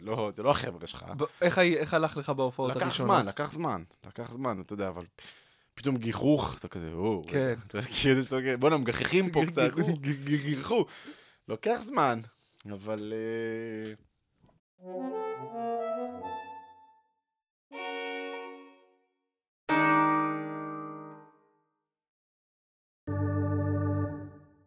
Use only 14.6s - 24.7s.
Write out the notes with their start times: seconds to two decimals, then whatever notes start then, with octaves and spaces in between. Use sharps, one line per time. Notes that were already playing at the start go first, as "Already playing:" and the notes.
14.81 F#3
14.95 C4
15.11 A4
15.35 C3
15.49 A#3
15.79 E5
15.93 B3
16.08 F#2
16.23 A5
17.73 C#4 F#4 A#4
19.69 D#3 G#3 D4 D#4
23.07 G2 D3 D4